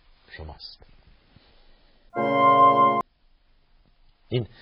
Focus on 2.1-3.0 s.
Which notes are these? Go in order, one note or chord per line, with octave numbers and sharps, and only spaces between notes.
A#2 C#3 A3 F5 C6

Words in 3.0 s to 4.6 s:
این,